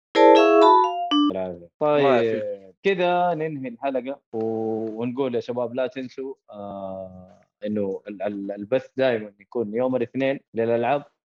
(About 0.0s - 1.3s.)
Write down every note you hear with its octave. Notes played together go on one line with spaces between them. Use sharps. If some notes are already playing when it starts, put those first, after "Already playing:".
E4 G#4 A#4 C5 D5 A5
E4 G#4 E5 F5 C#6 E6
F#4 A5 B5
F5
D4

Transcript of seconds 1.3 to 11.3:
العافية. طيب كذا ننهي الحلقة و... ونقول يا شباب لا تنسوا آه إنه ال- ال- البث دائما يكون يوم الاثنين للألعاب